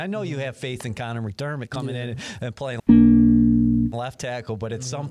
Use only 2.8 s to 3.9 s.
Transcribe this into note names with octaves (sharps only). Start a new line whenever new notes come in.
B1 A#3 D4